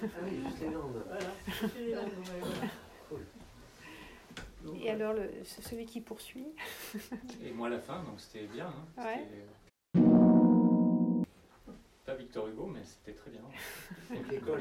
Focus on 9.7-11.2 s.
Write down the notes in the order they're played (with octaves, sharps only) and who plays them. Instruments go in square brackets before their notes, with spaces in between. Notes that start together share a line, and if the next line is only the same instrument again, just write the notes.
[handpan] F3 F#3 A#3 B3 D#4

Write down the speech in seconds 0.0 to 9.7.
oui, juste les Landes. Voilà. Les Landes, ouais, voilà. Cool. Donc, Et alors, le, ce- celui qui poursuit Et moi, la fin, donc c'était bien. hein. Ouais.